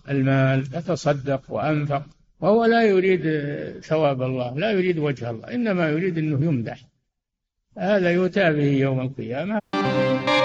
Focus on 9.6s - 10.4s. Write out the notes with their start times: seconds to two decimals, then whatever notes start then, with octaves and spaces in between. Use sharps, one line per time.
9.73 G3 D4
9.85 C3
10.27 D4 C5 D5 G#5 A#5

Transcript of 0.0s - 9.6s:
المال فتصدق وأنفق وهو لا يريد ثواب الله لا يريد وجه الله إنما يريد أنه يمدح. هذا يؤتى به يوم القيامة